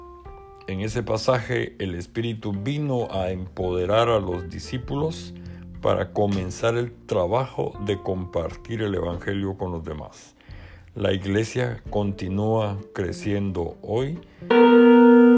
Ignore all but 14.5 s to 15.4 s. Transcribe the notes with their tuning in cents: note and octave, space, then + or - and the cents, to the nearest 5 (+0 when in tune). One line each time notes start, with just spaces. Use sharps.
B3 +0 A#4 +0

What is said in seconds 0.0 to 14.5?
En ese pasaje el Espíritu vino a empoderar a los discípulos para comenzar el trabajo de compartir el Evangelio con los demás. La iglesia continúa creciendo hoy,